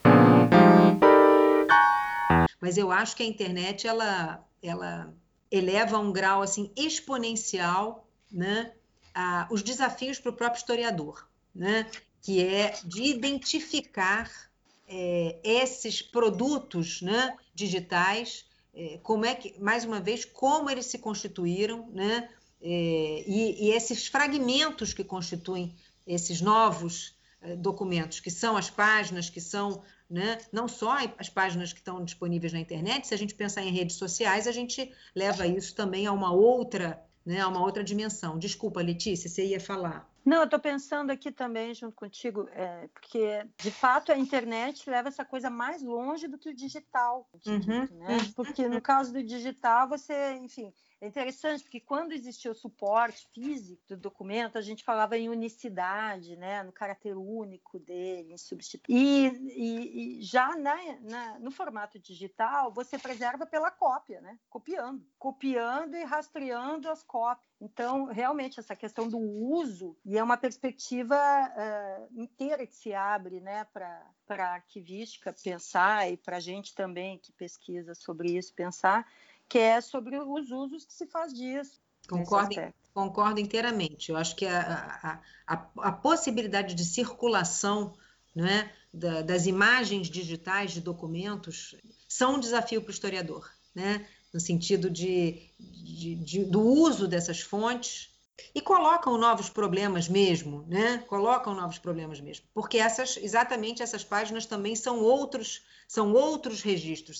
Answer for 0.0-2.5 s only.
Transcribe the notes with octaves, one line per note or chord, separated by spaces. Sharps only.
A#2 C#3 F3 B3 D4 G#4
F3 G3 G#3 D#4 G4 F5
D#4 G4 A4 A#4 D5 B5
G#5 A#5 C#6 F#6 G6 A6
E2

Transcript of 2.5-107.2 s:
Mas eu acho que a internet ela, ela eleva a um grau assim exponencial, né? A, os desafios para o próprio historiador, né? Que é de identificar é, esses produtos né, digitais, é, como é que, mais uma vez, como eles se constituíram, né, é, e, e, esses fragmentos que constituem esses novos é, documentos, que são as páginas, que são né, não só as páginas que estão disponíveis na internet, se a gente pensar em redes sociais, a gente leva isso também a uma outra, né, a uma outra dimensão. Desculpa, Letícia, você ia falar. Não, eu estou pensando aqui também, junto contigo, é, porque de fato a internet leva essa coisa mais longe do que o digital. Uhum, né? Porque no caso do digital, você, enfim, é interessante porque quando existia o suporte físico do documento, a gente falava em unicidade, né, no caráter único dele, em E, e, e já na, na, no formato digital, você preserva pela cópia, né, copiando, copiando e rastreando as cópias. Então, realmente, essa questão do uso, e é uma perspectiva uh, inteira que se abre né, para a arquivística pensar e para a gente também que pesquisa sobre isso pensar, que é sobre os usos que se faz disso. Concordo, concordo inteiramente. Eu acho que a, a, a, a possibilidade de circulação né, da, das imagens digitais de documentos são um desafio para o historiador. Né? no sentido de, de, de, do uso dessas fontes, e colocam novos problemas mesmo, né? Colocam novos problemas mesmo, porque essas, exatamente essas páginas também são outros, são outros registros,